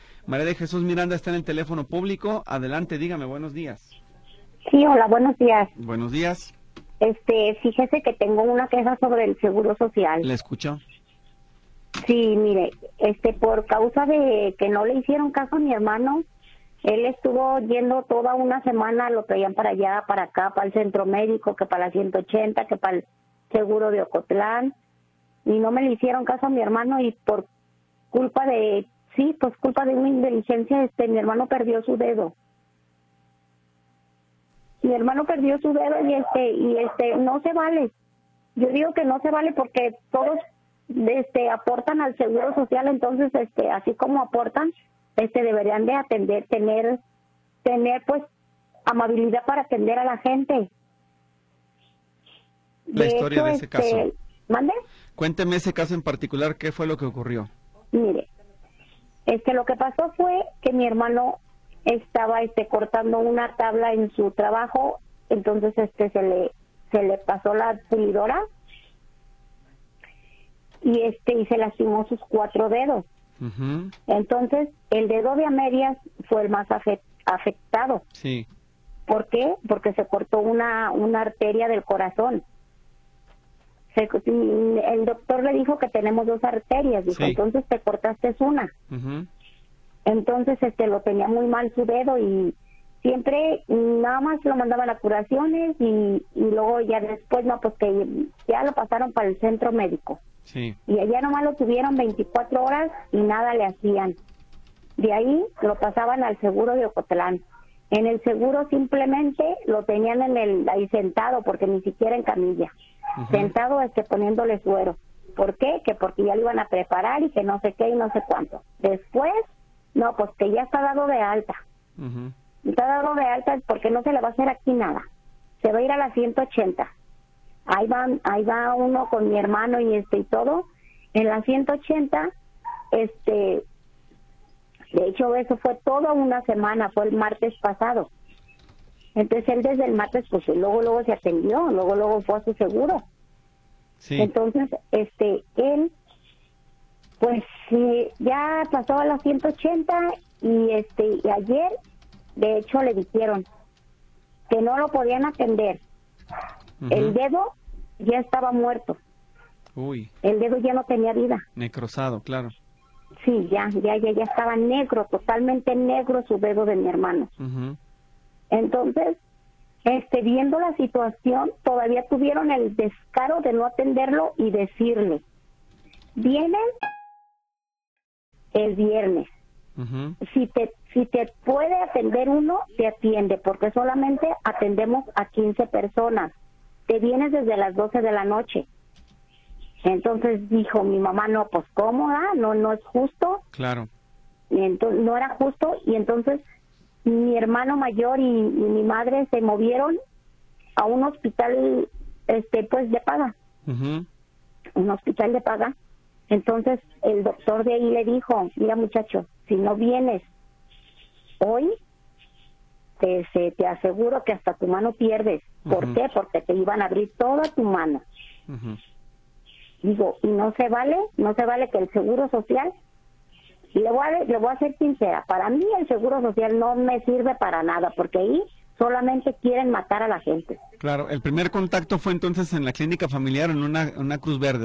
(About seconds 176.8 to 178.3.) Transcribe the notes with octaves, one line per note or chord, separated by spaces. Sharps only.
G#5